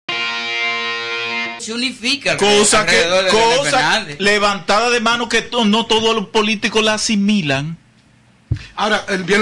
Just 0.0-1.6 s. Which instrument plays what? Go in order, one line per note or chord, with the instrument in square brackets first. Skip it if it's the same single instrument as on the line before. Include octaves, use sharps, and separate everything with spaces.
[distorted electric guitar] F4 A#4